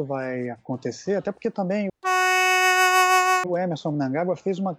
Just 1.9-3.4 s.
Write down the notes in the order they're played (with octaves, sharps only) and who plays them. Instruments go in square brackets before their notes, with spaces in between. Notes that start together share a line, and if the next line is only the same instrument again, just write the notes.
[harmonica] F#4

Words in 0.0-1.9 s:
vai acontecer, até porque também